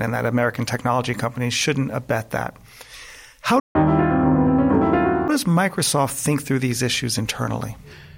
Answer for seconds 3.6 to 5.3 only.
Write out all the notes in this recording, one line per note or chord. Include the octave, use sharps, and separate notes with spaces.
D#2 D#3 G3 D#4
E4
F4
C4
D#2 D#3 G3 C4
B3
C4
C#4
D#2 D#3 F#3 A3 C#4
E4
F4
F#4